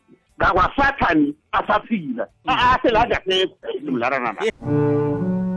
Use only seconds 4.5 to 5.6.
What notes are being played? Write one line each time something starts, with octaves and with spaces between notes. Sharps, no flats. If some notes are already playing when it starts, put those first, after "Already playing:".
A#2 D3
F#3